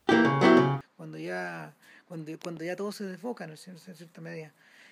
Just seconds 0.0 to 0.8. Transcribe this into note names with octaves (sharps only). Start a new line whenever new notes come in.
E3 A#3 E4 G4
C#3
F#3 B3 E4 G4
C#3